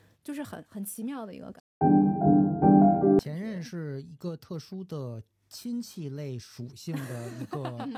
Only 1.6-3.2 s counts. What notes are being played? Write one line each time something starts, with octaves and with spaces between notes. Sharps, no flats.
E2 D3 G3 G5
E2 D3 G3 F5
E2 D3 G3 G5
F5
D3 G3 G4